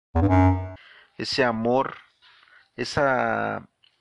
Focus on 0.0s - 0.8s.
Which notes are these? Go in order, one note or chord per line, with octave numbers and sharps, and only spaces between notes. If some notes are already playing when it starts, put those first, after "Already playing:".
E2
G2
F#2